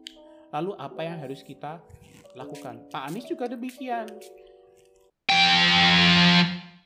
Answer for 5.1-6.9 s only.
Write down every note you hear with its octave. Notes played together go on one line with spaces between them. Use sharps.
F3 G5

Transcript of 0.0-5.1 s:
lalu apa yang harus kita lakukan? Pak Anies juga demikian.